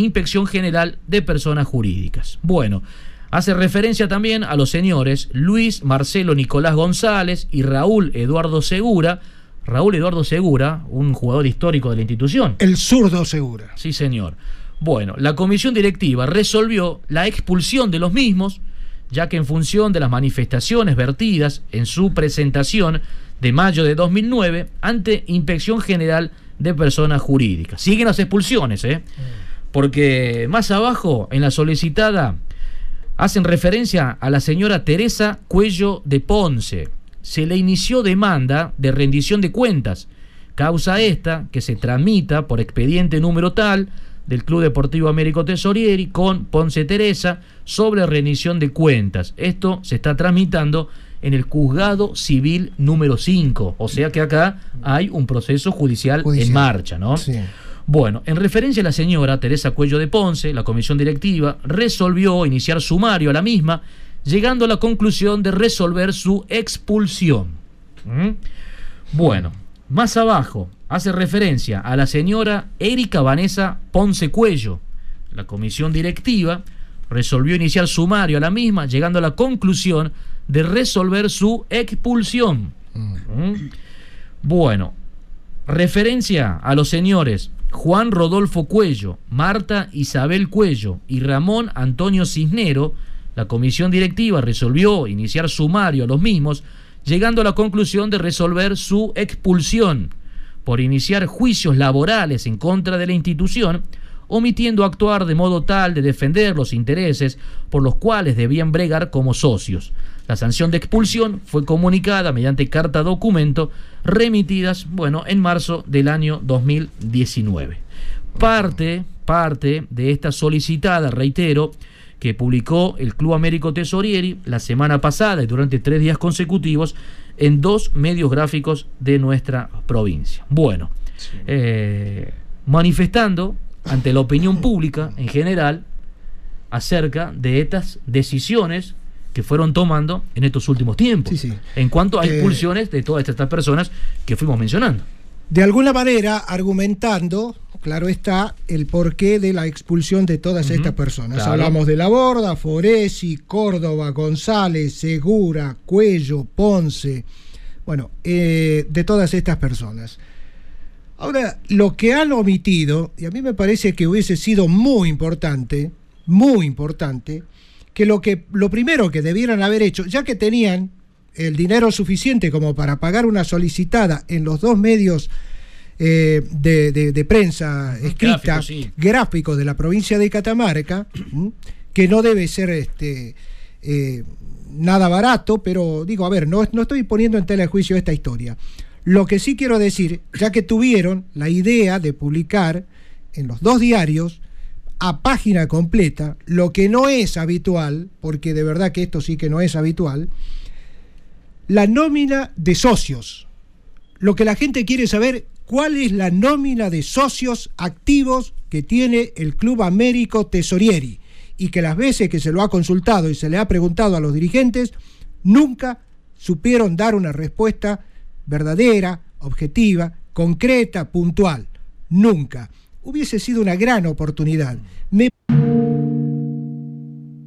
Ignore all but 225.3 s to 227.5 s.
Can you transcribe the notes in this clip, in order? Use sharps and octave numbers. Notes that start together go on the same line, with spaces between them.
D3 A#3